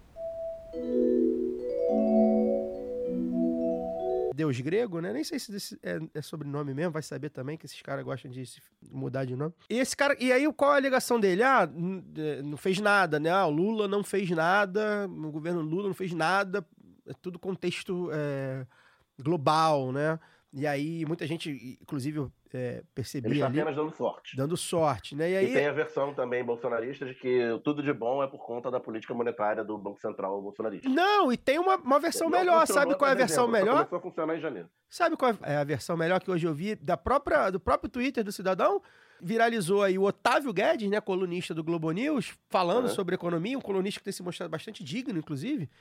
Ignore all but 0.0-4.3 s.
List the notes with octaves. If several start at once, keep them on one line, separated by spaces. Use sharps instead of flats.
E5
B3 E4 B4
A4
F#4
A4
B4
C#5
E5
A3 C#4 F#4 F#5
E5
C#5
B4
C#5
B4
F#3 B3 E4
E5
B4
E5
F#5
E5
B4
F#4
A4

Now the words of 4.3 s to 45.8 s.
Deus grego, né? Nem sei se é, é sobrenome mesmo, vai saber também que esses caras gostam de se mudar de nome. E esse cara, e aí qual é a alegação dele? Ah, é, não fez nada, né? Ah, o Lula não fez nada, o governo Lula não fez nada, é tudo contexto é, global, né? E aí muita gente, inclusive, é, Ele percebia está ali, apenas dando sorte. dando sorte, né? E E, aí, tem a versão também bolsonarista de que tudo de bom é por conta da política monetária do Banco Central bolsonarista. não, e tem uma, uma versão Não melhor, sabe qual é a versão dezembro, melhor? Começou a funcionar em janeiro. Sabe qual é a versão melhor que hoje eu vi da própria, do próprio Twitter do cidadão? Viralizou aí o Otávio Guedes, né, colunista do Globo News, falando Uhum. sobre economia, um colunista que tem se mostrado bastante digno, inclusive,